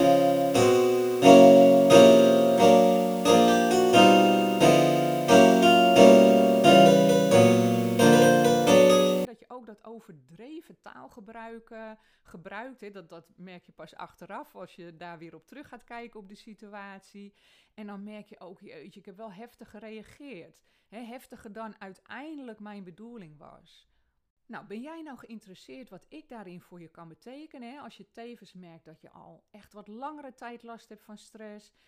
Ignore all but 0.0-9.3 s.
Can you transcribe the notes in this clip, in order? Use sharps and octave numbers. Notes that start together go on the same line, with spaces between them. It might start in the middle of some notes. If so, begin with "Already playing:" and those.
Already playing: C#3 F3 G#3
B2 G#3 C4 F#4
C#3 F#3 A#3 C#4 E4
C3 F3 A#3 C#4 E4 G#4
F#3 A#3 D4
F3 A#3 D4 G#4
G4
F#4
B2 G3 C4 D#4 F4
D3 F3 G#3 B3 E4
F#3 A#3 C#4 E4 G4
F4
B2 G3 A#3 C#4 E4
C#3 E3 G3 F4
B4
B4
A#2 F#3 B3 C#5
D3 F3 A#3 C5
B4
C5
B4
F#3 B3 D4 A4
G#4